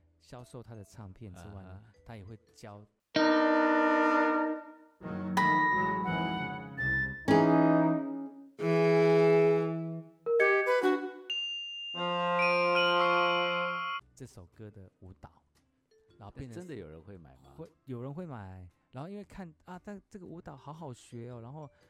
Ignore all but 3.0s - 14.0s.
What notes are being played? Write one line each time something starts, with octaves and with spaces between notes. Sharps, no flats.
B3 D4 D#4 A#4
F#1 D#3 F#3
D#3 F3 A3 B5 A#6
A1 F#3 G#3
G#1 F2 E3 F#5
C#3
C2 A6
E3 C#4 D#4 G#4
E3 G#4
A#4
G4 D#5 G#6 C#7
B4
D4 F#4
F7
F3
D7 D#7
F6 D#7 F#7
C#6 E6 C7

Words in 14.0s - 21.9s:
这首歌的舞蹈，然后变成真的有人会买吗？会有人会买。然后因为看啊，但这个舞蹈好好学哦，然后